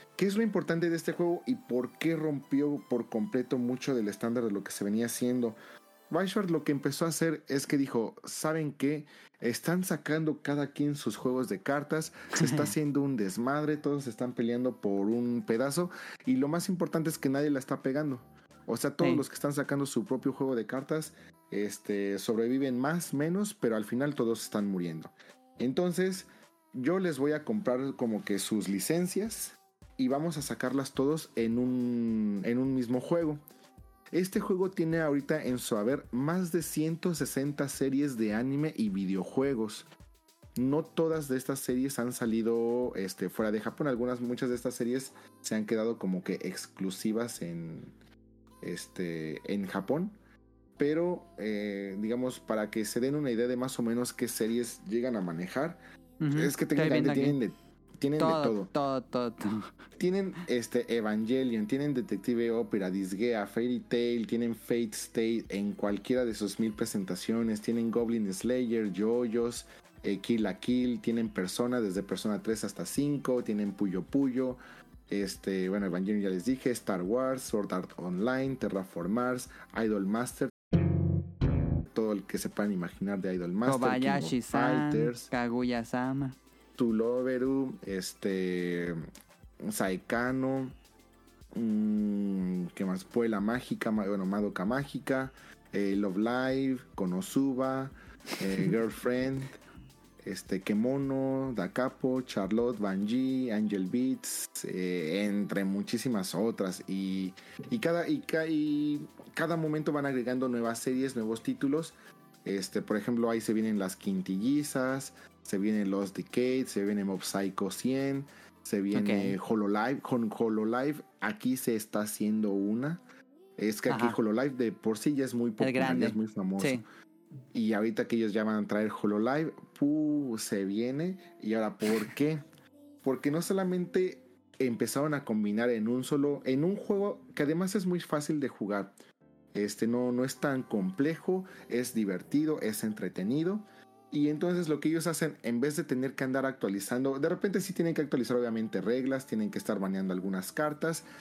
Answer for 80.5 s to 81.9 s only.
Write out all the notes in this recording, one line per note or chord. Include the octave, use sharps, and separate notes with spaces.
F#2 C#3 E3 F3
F1 A#1 E2 C#3